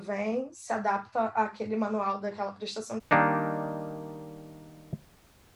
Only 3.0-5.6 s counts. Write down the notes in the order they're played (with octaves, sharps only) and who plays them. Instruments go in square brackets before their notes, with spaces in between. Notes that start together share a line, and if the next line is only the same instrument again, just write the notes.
[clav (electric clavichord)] D#3 G3 A#3 D4 D#4